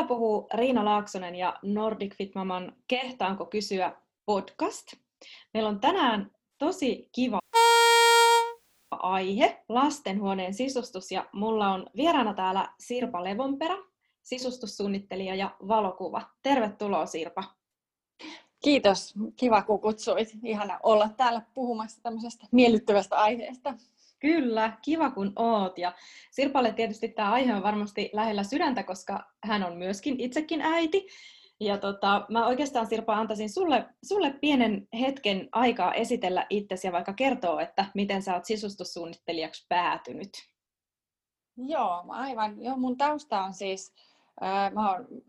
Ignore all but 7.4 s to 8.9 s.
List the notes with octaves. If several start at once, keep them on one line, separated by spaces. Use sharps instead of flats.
A#4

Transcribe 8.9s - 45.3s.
aihe, lastenhuoneen sisustus, ja mulla on vieraana täällä Sirpa Levonperä, sisustussuunnittelija ja valokuva. Tervetuloa Sirpa. Kiitos. Kiva, kun kutsuit. Ihana olla täällä puhumassa tämmöisestä miellyttävästä aiheesta. Kyllä, kiva kun oot. Ja Sirpalle tietysti tämä aihe on varmasti lähellä sydäntä, koska hän on myöskin itsekin äiti. Ja tota, mä oikeastaan Sirpa antaisin sulle, sulle pienen hetken aikaa esitellä itsesi ja vaikka kertoa, että miten sä oot sisustussuunnittelijaksi päätynyt. Joo, aivan. Joo, mun tausta on siis, äh, mä oon